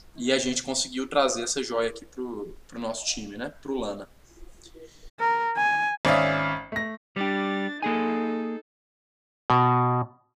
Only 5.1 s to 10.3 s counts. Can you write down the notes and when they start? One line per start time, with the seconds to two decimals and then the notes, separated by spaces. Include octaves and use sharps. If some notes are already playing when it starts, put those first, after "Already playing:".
5.20 A#4
5.57 G#5
6.05 G#1 C#4 D5 E5 F5 D#6
6.72 A3 A#6
7.16 G3 D4 G4 A6
7.83 A#3 D#4 G#4 A4 G#5
9.50 B2